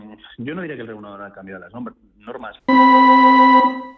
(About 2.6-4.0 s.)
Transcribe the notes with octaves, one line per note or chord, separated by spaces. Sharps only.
C4 B5